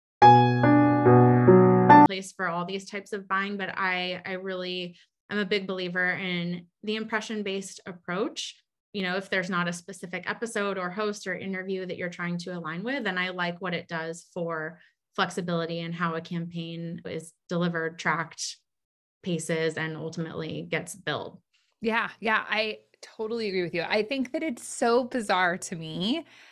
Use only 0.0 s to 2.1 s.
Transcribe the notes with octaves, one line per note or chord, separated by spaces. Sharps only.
B2 G#5
D4
B2
F#3
D4 A5